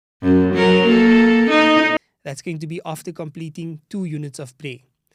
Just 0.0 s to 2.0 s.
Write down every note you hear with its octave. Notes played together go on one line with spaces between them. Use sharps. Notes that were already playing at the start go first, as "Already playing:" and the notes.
F#2
F#3 A#4
A#3 A4
D#4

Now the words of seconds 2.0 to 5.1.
That's going to be after completing two units of prayer.